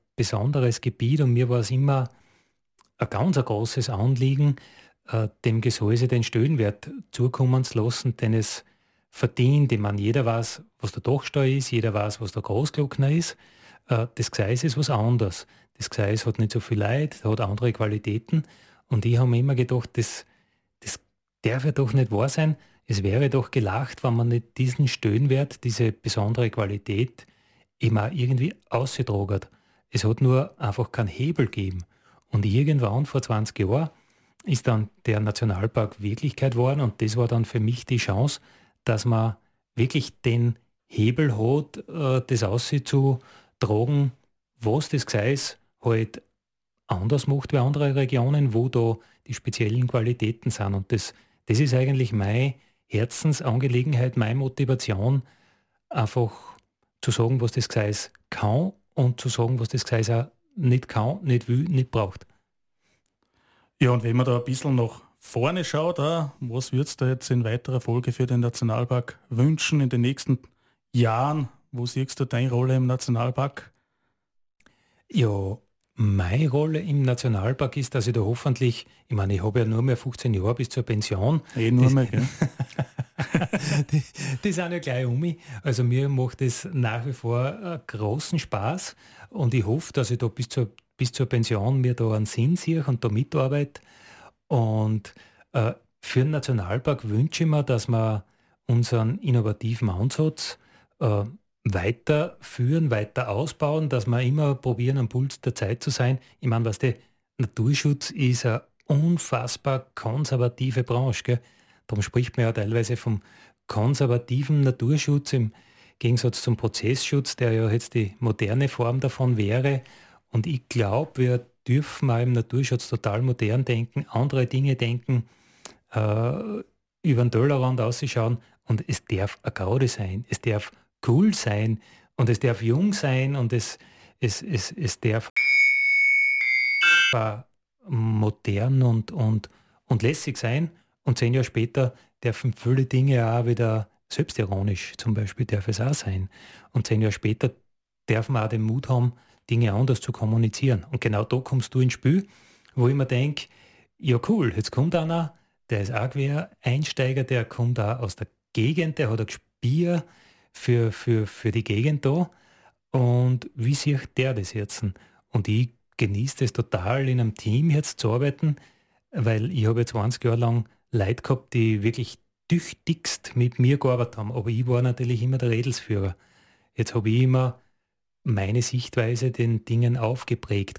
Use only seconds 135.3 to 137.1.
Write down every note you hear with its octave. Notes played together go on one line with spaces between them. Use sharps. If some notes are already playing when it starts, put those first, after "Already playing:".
C#7 D7
C7
F6 G6 E7 F#7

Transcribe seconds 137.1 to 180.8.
auch modern und, und, und lässig sein und zehn Jahre später dürfen viele Dinge auch wieder selbstironisch zum Beispiel darf es auch sein. Und zehn Jahre später darf man auch den Mut haben, Dinge anders zu kommunizieren. Und genau da kommst du ins Spiel, wo ich mir denke, ja cool, jetzt kommt einer, der ist auch Einsteiger, der kommt da aus der Gegend, der hat ein Gespür für, für, für die Gegend da. Und wie sieht der das jetzt? Und ich genieße es total, in einem Team jetzt zu arbeiten, weil ich habe jetzt 20 Jahre lang Leute gehabt, die wirklich tüchtigst mit mir gearbeitet haben. Aber ich war natürlich immer der Redelsführer. Jetzt habe ich immer meine Sichtweise den Dingen aufgeprägt,